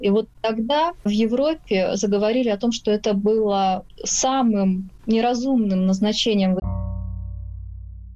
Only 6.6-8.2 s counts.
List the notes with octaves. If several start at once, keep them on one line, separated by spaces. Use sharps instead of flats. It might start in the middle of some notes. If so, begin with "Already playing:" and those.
A#1 F#2